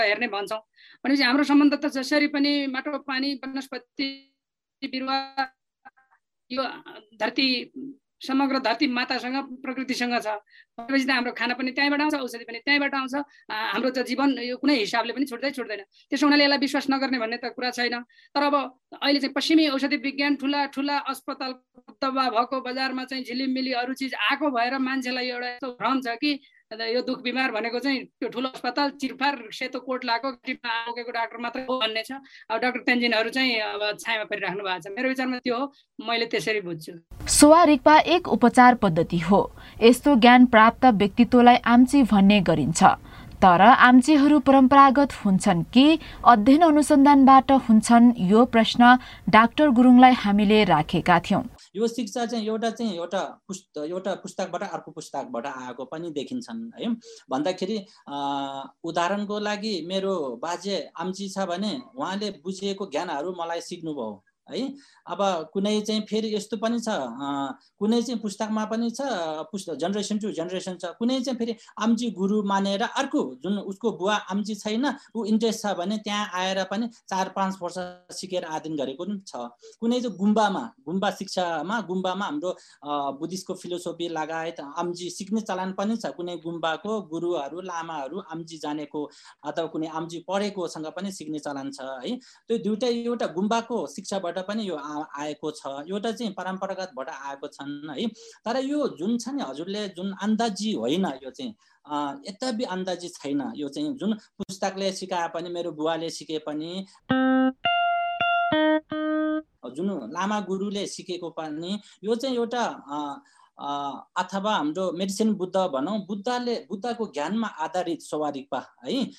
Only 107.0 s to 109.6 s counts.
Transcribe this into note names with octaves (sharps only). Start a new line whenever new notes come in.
C4
F5
F5
D#4
D#4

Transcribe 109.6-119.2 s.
जुन लामा गुरुले सिकेको पनि यो चाहिँ एउटा अथवा हाम्रो मेडिसिन बुद्ध भनौँ बुद्धले बुद्धको ज्ञानमा आधारित स्वारिकपा है?